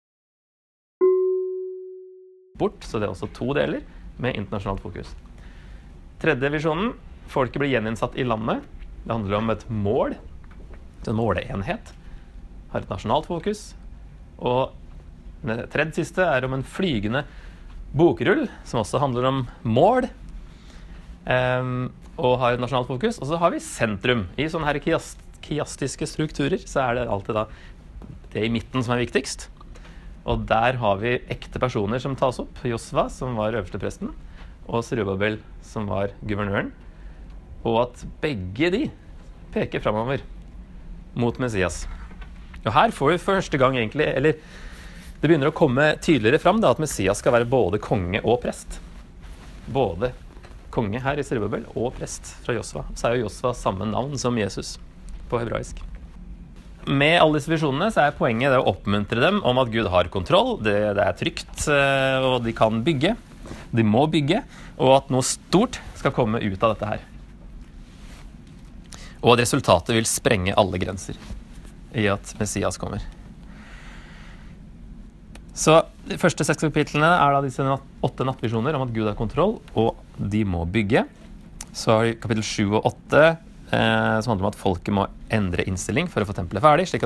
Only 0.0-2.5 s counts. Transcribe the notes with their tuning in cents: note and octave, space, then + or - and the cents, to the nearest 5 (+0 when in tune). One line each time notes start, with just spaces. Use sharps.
F#4 +10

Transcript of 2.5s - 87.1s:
bort. Så det er også to deler med internasjonalt fokus. Tredje visjonen folket blir gjeninnsatt i landet. Det handler om et mål. En måleenhet. Har et nasjonalt fokus. Og det tredje siste er om en flygende bokrull, som også handler om mål. Um, og har et nasjonalt fokus. Og så har vi sentrum. I sånne her kiastiske strukturer så er det alltid da det i midten som er viktigst. Og der har vi ekte personer som tas opp. Josva, som var øverstepresten, og Serubabel, som var guvernøren. Og at begge de peker framover mot Messias. Og her får vi første gang egentlig Eller det begynner å komme tydeligere fram da, at Messias skal være både konge og prest. Både konge her i Serubabel og prest fra Josva. Så er jo Josva samme navn som Jesus på hebraisk med alle disse visjonene så er poenget det å oppmuntre dem om at Gud har kontroll, det, det, er trygt, eh, og de kan bygge. De må bygge, og at noe stort skal komme ut av dette her. Og at resultatet vil sprenge alle grenser i at Messias kommer. Så De første seks kapitlene er da disse åtte nattvisjoner om at Gud har kontroll, og de må bygge. Så har vi kapittel sju og åtte eh, som handler om at folket må endre innstilling for å få tempelet ferdig, slik